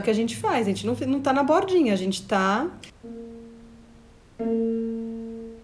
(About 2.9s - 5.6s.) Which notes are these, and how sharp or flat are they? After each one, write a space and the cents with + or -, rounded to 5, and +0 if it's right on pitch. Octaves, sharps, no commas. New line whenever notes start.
A#3 -20
A#3 -45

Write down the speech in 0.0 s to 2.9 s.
que a gente faz, a gente não, não tá na bordinha, a gente tá